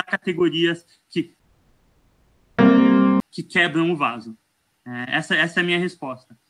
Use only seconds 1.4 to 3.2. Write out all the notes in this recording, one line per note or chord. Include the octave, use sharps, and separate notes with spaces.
G3 A#3 C4